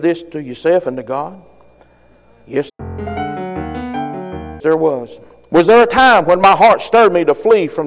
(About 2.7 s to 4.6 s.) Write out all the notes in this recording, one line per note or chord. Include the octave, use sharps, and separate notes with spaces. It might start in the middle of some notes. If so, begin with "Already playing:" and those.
F1
G#3
F5
D3 F#5
F#3
D#2
B3
D3 G5
F#3
D#2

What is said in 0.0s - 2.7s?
this to yourself and to God? Yes,